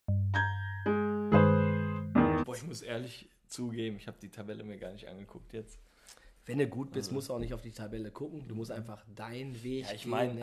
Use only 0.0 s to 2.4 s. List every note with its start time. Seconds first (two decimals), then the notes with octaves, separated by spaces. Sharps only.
0.08 G2
0.34 A#5 G6 G#6
0.86 G#3
1.32 G2 D#3 G#3 G#4 B4 C5
2.15 E2 D#3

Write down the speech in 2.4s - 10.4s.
Boah, ich muss ehrlich zugeben, ich habe die Tabelle mir gar nicht angeguckt jetzt. Wenn du gut bist, musst du auch nicht auf die Tabelle gucken. Du musst einfach deinen Weg Ja, ich gehen, meine, ne?